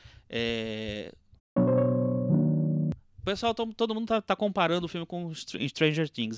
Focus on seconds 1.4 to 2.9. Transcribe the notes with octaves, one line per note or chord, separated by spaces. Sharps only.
B2 F#3 B3 D4 C#5
C5
C#5
D#3 F#3 A#3 D4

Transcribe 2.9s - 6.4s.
o pessoal, to- todo mundo tá, tá comparando o filme com Str- Stranger Things.